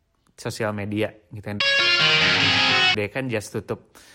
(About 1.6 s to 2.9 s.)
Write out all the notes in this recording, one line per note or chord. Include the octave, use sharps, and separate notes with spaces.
C#5
F4
D#3
F#2
C4 G#4
F#4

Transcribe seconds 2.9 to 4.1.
Dia kan just tutup